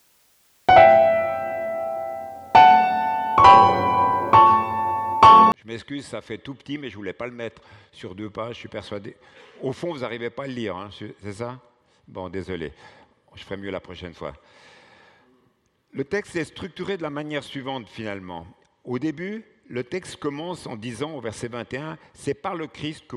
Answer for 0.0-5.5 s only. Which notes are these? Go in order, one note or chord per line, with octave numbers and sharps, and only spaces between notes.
F#5
E5 G5
F#5 A5
C#6
G5 B5
A5 C#6
A5 C#6